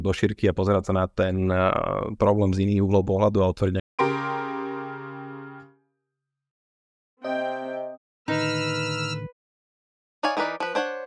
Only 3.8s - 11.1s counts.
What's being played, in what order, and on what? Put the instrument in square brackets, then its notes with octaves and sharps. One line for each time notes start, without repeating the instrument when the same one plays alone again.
[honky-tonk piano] C#3 G4 A#4 C6 D7
[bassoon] C3 [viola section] C4 G5 [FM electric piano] D#5
[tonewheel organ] A2 D3 D#3 [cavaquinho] D#4 [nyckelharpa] B4 [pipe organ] E6 F6
[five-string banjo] D#4 C#5 D5 F5 G#5
E3 D#4 A#4 B4 D5
F3 B4
D4 C5 C#5 F#5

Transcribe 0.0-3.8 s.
do šírky a pozerať sa na ten uh, problém z iných uhlov pohľadu a otvoriť